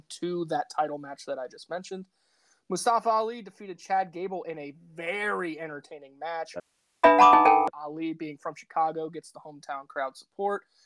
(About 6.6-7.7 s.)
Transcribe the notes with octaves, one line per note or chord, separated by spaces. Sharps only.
D4 B4 E5 G#5 B5 D#6
F#5 A5 B5 D6 D#6
D#4 G#5
A4 A#4 G5 G#5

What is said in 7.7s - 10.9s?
Ali, being from Chicago, gets the hometown crowd support.